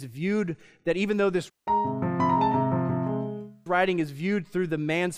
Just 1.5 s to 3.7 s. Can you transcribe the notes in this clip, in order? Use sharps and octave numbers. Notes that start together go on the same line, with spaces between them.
G#3 A#5
C3
F3
C3 B5
A#5
G#3 A5
C3 A#5
F3
C3
G#3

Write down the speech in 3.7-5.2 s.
writing is viewed through the man's